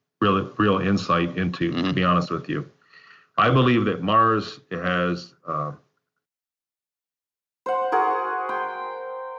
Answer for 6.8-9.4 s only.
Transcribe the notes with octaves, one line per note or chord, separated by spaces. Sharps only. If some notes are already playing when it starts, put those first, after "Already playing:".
C5 F#5
F#4 G#4 A#4
G5 C6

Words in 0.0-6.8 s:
real real insight into. Mm-hmm. To be honest with you, I believe that Mars has uh,